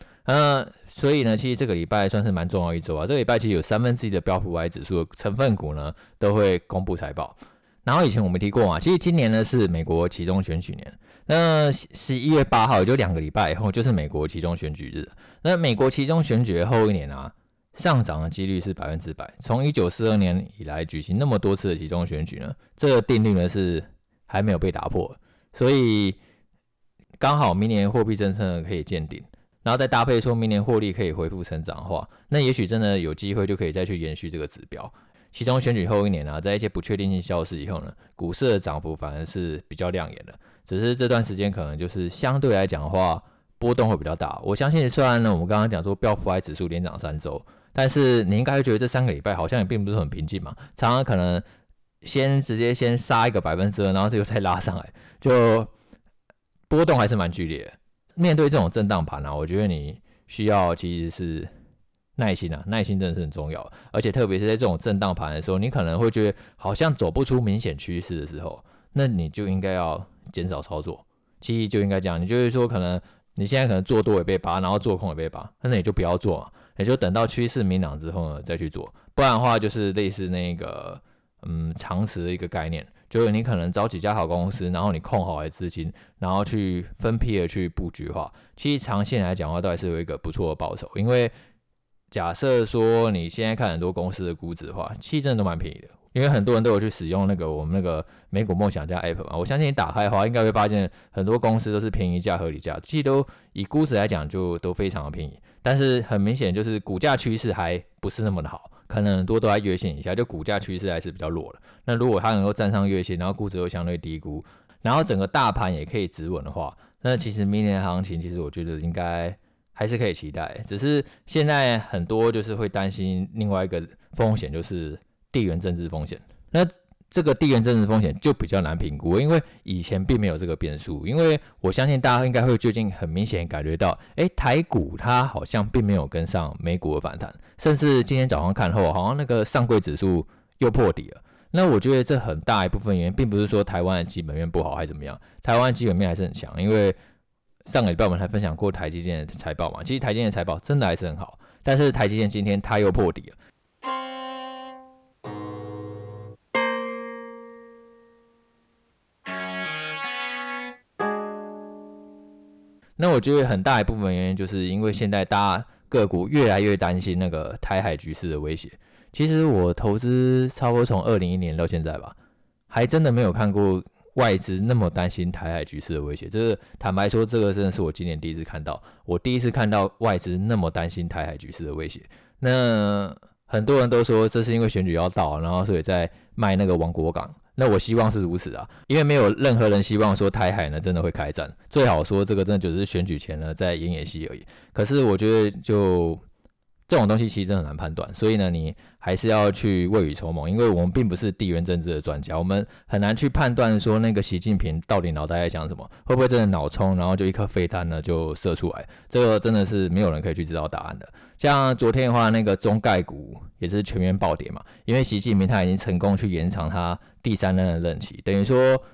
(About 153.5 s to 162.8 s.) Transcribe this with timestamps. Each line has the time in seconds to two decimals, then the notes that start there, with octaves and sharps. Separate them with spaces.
153.84 C4 C#5 F5 C6
155.25 B1 G#2 B6
156.55 A#3 C5
159.27 F#2 C#4
159.65 D#3
160.04 B3
160.99 G#3 D4 F#4 G#4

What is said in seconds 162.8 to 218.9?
那我觉得很大一部分原因，就是因为现在大家个股越来越担心那个台海局势的威胁。其实我投资差不多从二零一一年到现在吧，还真的没有看过外资那么担心台海局势的威胁。这个坦白说，这个真的是我今年第一次看到，我第一次看到外资那么担心台海局势的威胁。那很多人都说这是因为选举要到，然后所以在卖那个王国港。那我希望是如此啊，因为没有任何人希望说台海呢真的会开战，最好说这个真的只是选举前呢在演演戏而已。可是我觉得就。这种东西其实真的很难判断，所以呢，你还是要去未雨绸缪，因为我们并不是地缘政治的专家，我们很难去判断说那个习近平到底脑袋在想什么，会不会真的脑冲，然后就一颗飞弹呢就射出来，这个真的是没有人可以去知道答案的。像昨天的话，那个中概股也是全面暴跌嘛，因为习近平他已经成功去延长他第三任的任期，等于说